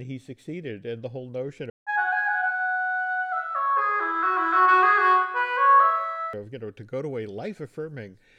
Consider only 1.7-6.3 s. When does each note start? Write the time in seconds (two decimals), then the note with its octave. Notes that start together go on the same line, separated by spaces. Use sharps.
1.88 G#5
1.98 F#5
2.13 G#5
2.28 F#5
2.43 F#5
3.32 E5
3.55 C#5
3.78 G#4
4.00 E4
4.23 F#4
4.38 E4
4.53 F#4
4.68 F#4
4.83 G#4
4.98 F#4
5.35 B4
5.58 C#5
5.80 E5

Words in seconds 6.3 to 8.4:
of, you know, to go to a life affirming